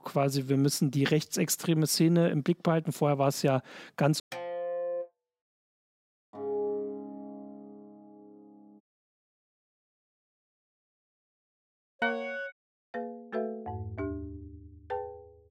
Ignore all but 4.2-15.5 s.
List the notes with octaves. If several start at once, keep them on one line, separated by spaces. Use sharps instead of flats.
F3
G#2 C#3
A#3 C#5 F#5
A#3 G#4 B4 F5
A3 F#4 A4 B4 E5 F5
F2 G#2
D#2 D4 G4
G#4 B4 G5 A5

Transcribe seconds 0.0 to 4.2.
quasi, wir müssen die rechtsextreme Szene im Blick behalten. Vorher war es ja ganz